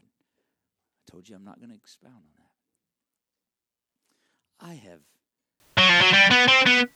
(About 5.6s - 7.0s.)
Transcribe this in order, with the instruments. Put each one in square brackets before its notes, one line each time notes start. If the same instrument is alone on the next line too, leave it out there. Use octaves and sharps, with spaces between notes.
[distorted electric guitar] F#3
F3
F#3
G3
B3
C4
B3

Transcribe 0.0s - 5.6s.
I told you I'm not going to expound on that. I have